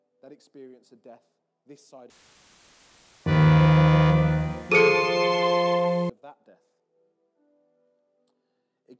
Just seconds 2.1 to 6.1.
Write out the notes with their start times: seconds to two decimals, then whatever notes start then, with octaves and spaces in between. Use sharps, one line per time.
3.26 D#2 D#3 F3 B4 D5
4.72 F3 G#4 A4 C5 A5 C6 C#7 D#7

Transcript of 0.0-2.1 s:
that experience a death this side